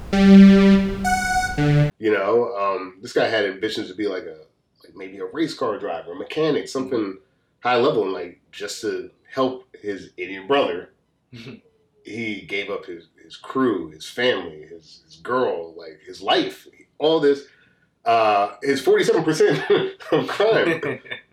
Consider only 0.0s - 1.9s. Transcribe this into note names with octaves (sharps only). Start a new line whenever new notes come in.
G3
F#5
D3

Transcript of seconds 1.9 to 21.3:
You know, um, this guy had ambitions to be like a like maybe a race car driver, a mechanic, something high level, and like just to help his idiot brother. he gave up his, his crew, his family, his, his girl, like his life, all this. Uh, is forty seven percent of crime.